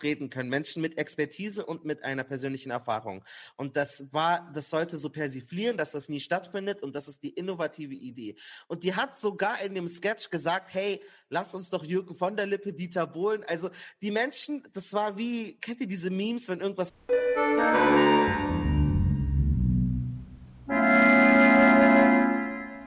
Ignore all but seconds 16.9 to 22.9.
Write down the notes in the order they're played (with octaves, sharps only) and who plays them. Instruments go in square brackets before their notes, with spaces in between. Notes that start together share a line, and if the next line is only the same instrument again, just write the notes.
[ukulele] B4 D5
[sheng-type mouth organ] D4 A4
[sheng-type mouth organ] A#3 D#4 [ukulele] A#4
[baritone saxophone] D2 [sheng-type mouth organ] B4
[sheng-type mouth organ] A#5
[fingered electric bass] G2
E2
D2
F#1
C#2
D#2
B1
[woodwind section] F#3 A3 B3 C#4 E4 F4